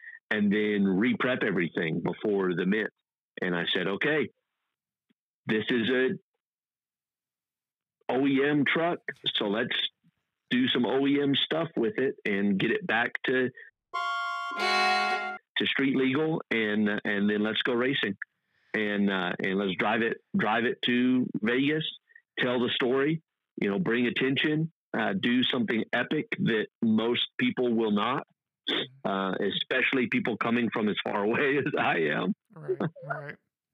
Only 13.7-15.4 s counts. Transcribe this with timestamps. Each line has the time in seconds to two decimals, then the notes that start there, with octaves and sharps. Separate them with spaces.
13.94 F5 C6 C#6
14.57 G#3 F#4 F5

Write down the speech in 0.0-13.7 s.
and then re-prep everything before the Mint. And I said, okay, this is a OEM truck, so let's do some OEM stuff with it and get it back to